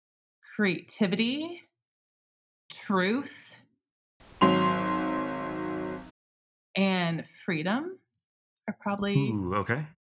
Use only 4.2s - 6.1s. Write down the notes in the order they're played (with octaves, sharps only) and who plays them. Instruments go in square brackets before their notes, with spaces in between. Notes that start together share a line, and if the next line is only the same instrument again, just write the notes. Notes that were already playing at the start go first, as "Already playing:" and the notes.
[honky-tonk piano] G#1 F#3 C6 F7